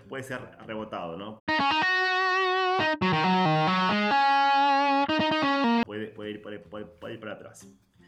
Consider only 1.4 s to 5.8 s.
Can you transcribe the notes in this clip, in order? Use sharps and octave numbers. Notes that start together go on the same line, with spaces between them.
D#4
C#4
D#4
F#4
D#4
F#3
D#3
F#3
D#3
F#3
G#3
C#4
D#4
D#4
D#4
C#4
A#3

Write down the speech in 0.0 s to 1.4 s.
puede ser rebotado, ¿no?